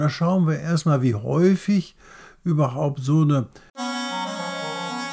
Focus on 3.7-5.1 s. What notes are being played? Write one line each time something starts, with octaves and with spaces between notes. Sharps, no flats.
B3 C#4
B3
F#3
G#3 C#4
F3
F3
D#3
F3
B3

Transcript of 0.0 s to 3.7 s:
da schauen wir erstmal, wie häufig überhaupt so eine